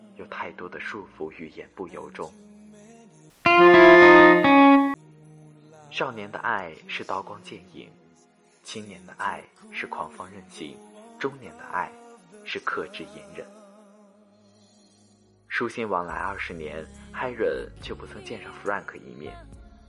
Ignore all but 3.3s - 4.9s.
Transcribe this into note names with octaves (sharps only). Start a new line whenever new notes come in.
F4
F3
E4
D#4
C#4